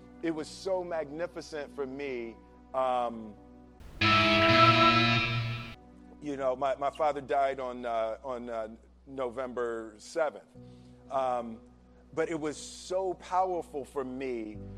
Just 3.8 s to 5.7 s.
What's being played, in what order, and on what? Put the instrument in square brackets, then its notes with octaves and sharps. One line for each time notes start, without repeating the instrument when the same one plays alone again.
[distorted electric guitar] G#2 [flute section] E4
[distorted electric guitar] A#2